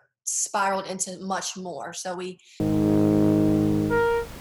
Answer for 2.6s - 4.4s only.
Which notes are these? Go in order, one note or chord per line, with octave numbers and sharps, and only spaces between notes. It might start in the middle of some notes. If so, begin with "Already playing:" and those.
Already playing: G#2 D#3
A#4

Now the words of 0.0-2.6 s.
spiraled into much more. So we